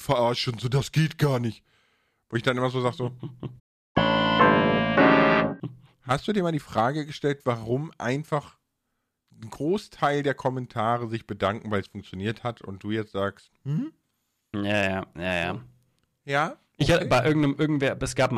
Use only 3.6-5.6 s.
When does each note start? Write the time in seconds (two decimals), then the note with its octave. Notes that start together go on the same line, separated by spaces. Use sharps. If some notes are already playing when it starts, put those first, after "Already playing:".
3.97 A1 D4 C#5 B5 C6
4.39 G1 A#3 A4 B4 C6 G6
4.97 A2 D3 F3 G#3 C#4 D#4 F#4 G4